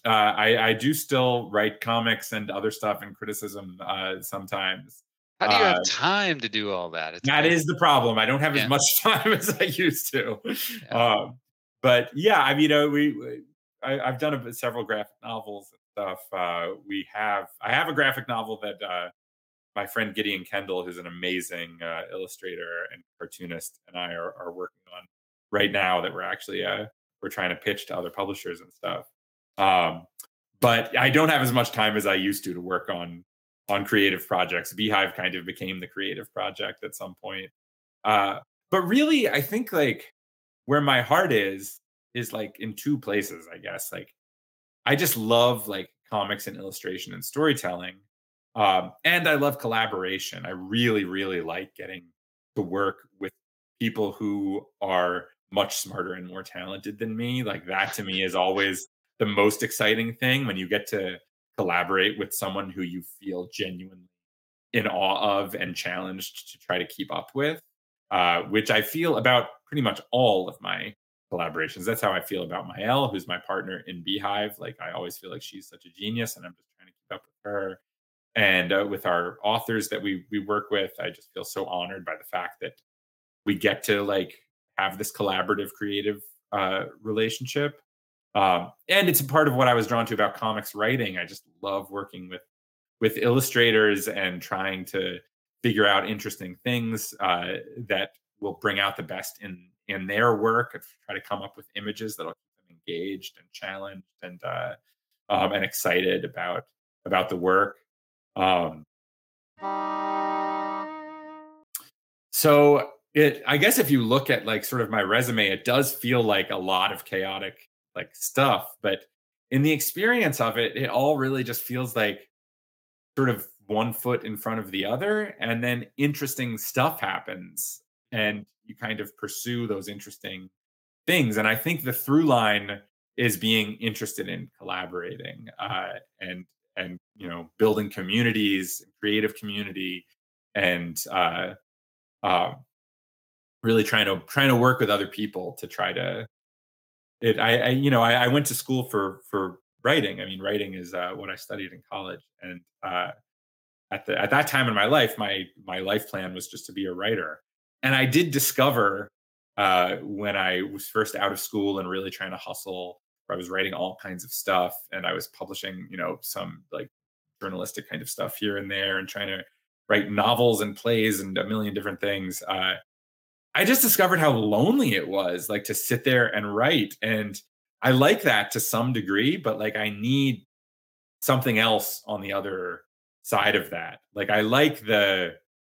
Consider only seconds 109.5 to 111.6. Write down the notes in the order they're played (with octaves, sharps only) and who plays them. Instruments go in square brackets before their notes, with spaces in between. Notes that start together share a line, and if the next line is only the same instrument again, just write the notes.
[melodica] G3 G4 [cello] D#4